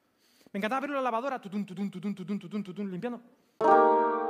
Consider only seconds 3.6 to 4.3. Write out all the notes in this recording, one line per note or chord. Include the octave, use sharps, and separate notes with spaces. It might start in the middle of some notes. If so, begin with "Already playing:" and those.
A3 A#3 D#4 G4